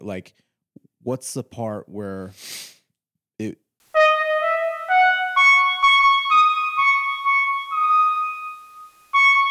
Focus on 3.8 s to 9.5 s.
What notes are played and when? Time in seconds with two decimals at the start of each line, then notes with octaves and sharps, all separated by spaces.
3.95 D#5
4.42 E5
4.90 F#5
5.37 C#6
5.84 C#6
6.31 D#6
6.78 C#6
7.26 C#6
7.73 D#6
9.14 C#6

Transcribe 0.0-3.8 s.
Like, what's the part where it?